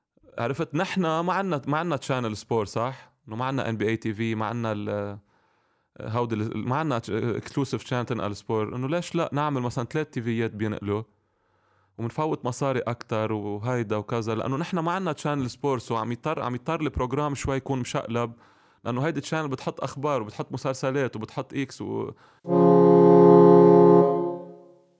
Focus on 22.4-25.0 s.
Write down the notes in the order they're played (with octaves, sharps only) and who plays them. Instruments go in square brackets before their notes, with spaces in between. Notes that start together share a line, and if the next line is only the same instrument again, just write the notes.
[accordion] C#3 F3